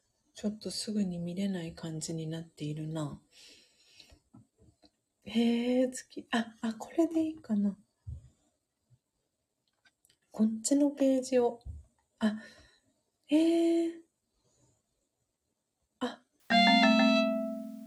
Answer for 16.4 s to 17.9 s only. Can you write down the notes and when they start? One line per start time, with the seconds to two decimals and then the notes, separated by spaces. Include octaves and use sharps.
16.50 G3 A#3 F5
16.67 A3 C4
16.82 A3 C4 E5
16.99 A3 C4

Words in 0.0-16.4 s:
ちょっとすぐに見れない感じになっているな。へえ、月、あ、あ、これでいいかな。こっちのページを、あ、へえ、あ、